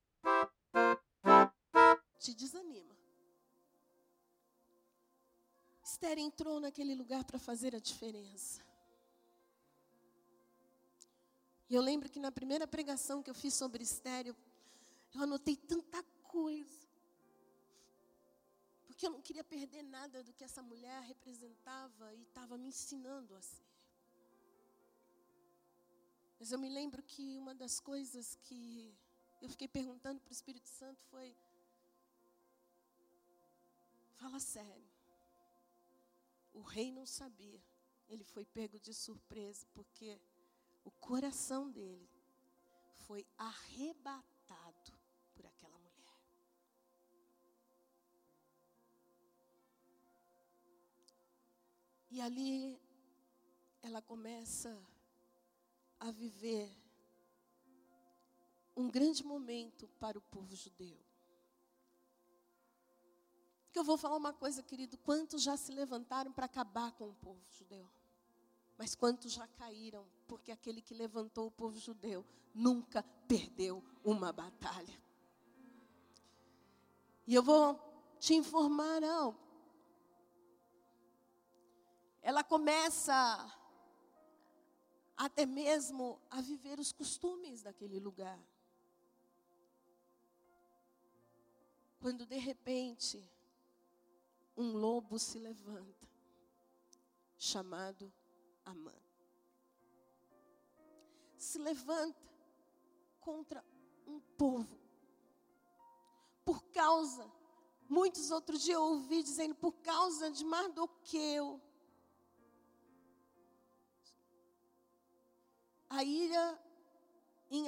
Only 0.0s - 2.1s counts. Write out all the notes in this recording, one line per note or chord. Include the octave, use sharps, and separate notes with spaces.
E4 G4 C5 E5
A#3 F4 C5
G3 C4 E4 A4
E4 A#4 E5